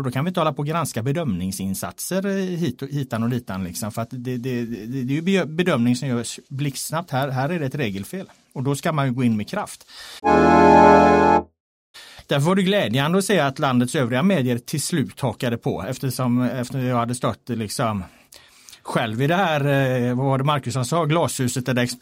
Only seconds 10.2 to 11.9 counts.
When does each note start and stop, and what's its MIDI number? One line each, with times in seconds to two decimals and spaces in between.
10.25 11.36 40
10.25 11.36 56
10.25 11.36 62
10.25 11.36 65
10.25 11.36 69
10.25 11.36 80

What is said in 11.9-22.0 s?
Därför var det glädjande att se att landets övriga medier till slut hakade på eftersom efter jag hade stött liksom själv i det här, eh, vad var det Marcus sa, glashuset där det